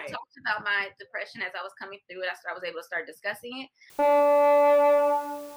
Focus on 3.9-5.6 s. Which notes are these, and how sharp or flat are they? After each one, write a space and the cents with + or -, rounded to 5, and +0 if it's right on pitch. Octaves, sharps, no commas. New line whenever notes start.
D4 -25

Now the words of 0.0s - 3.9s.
i talked about my depression as i was coming through it after i was able to start discussing it